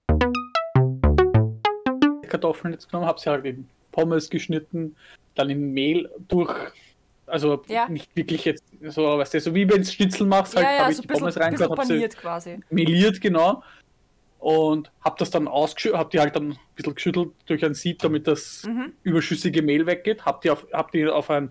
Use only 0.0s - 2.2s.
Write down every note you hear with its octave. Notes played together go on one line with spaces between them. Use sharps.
D#2
B3
D#6
E5
C3
D2
F#4
A2
G#4
C4
D4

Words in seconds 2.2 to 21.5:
Kartoffeln jetzt genommen, habe sie halt in Pommes geschnitten, dann in Mehl durch. Also Ja. nicht wirklich jetzt so, weißt du, so wie wenn du Schnitzel machst, halt ja, ja, habe ich so die ein bisschen, Pommes reingehört, habe sie quasi. meliert, genau. Und habe das dann ausgeschüttelt, habe die halt dann ein bisschen geschüttelt durch ein Sieb, damit das Mhm. überschüssige Mehl weggeht. Habe die, auf, hab die auf ein